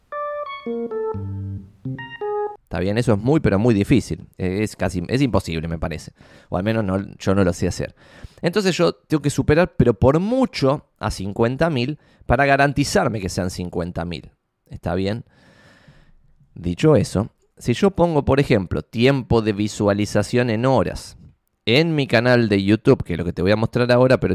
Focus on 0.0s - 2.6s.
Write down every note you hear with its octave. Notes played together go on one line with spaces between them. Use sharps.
D5
C#6
A#3
A4
G2
C3
A#5
G#4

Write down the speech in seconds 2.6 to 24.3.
Está bien, eso es muy, pero muy difícil. Es casi, es imposible, me parece. O al menos no, yo no lo sé hacer. Entonces yo tengo que superar, pero por mucho, a 50.000 para garantizarme que sean 50.000. ¿Está bien? Dicho eso, si yo pongo, por ejemplo, tiempo de visualización en horas en mi canal de YouTube, que es lo que te voy a mostrar ahora, pero